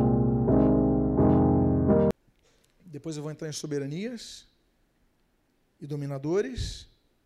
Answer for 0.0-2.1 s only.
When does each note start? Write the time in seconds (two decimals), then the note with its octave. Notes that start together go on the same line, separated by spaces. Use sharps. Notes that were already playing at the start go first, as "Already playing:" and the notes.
Already playing: C2 A#2 G#3 C4
0.47 C2 C3 D#3 G#3 C4
1.17 F2 C3 D#3 G#3
1.87 D#3 G3 A#3 D#4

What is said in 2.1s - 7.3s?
depois eu vou entrar em soberanias e dominadores,